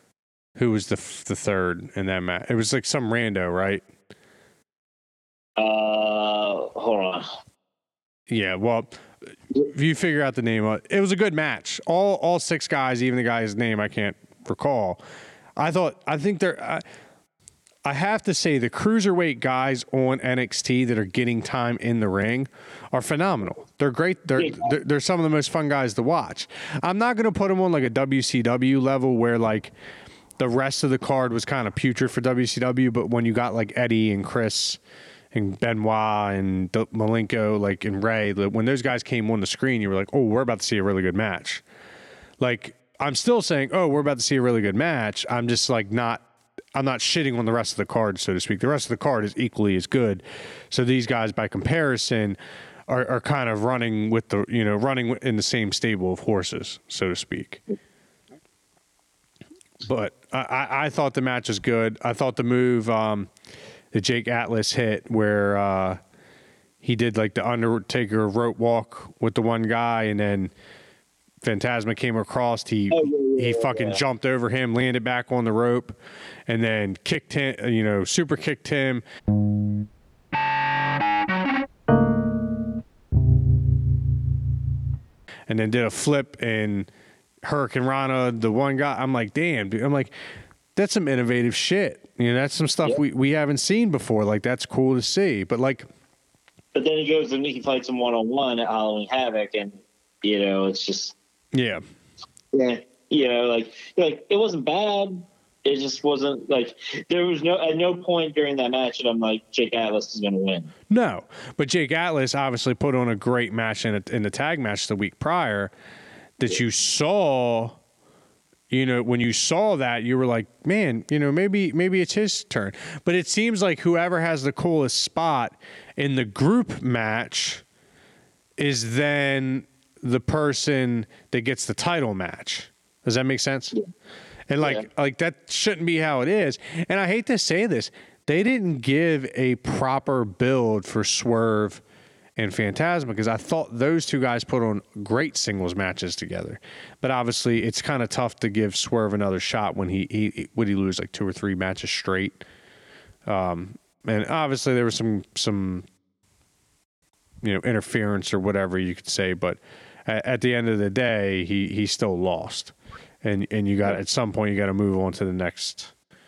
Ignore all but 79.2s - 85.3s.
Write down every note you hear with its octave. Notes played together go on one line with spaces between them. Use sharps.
G#2
C#3 A5
D#4 G#5
F#3
C4 C#4
C#2 G#2 A3 A#3 D#5 F#6
D2 G#2 C3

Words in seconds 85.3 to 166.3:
and then did a flip and hurricanrana, the one guy. I'm like, damn. Dude. I'm like, that's some innovative shit. You know, that's some stuff we we haven't seen before. Like that's cool to see. But like, But then he goes and he fights him one on one at Halloween Havoc, and you know it's just yeah, yeah, you know, like like it wasn't bad. It just wasn't like there was no at no point during that match that I'm like Jake Atlas is going to win. No, but Jake Atlas obviously put on a great match in, a, in the tag match the week prior that you saw. You know, when you saw that, you were like, "Man, you know, maybe maybe it's his turn." But it seems like whoever has the coolest spot in the group match is then the person that gets the title match. Does that make sense? And like Yeah. like that shouldn't be how it is. And I hate to say this, they didn't give a proper build for Swerve and Fantasma because I thought those two guys put on great singles matches together. But obviously, it's kind of tough to give Swerve another shot when he, he would he lose like two or three matches straight. Um, and obviously there was some some you know interference or whatever you could say, but at, at the end of the day, he he still lost, and and you got at some point you got to move on to the next